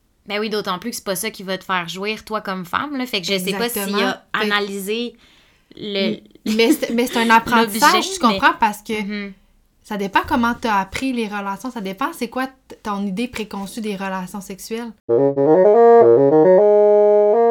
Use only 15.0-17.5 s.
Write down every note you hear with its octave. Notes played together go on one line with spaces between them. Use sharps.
A#2
C#3
C#3
D#3
F#3
G#3
A#3
A#2
C#3
D#3
F#3
G#3
A#3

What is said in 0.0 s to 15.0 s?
Ben oui, d'autant plus que c'est pas ça qui va te faire jouir, toi, comme femme, là. Fait que je sais pas s'il a Fait analysé le... Mais c'est un apprentissage, tu comprends? Parce que Mhm. ça dépend comment tu as appris les relations. Ça dépend c'est quoi ton idée préconçue des relations sexuelles.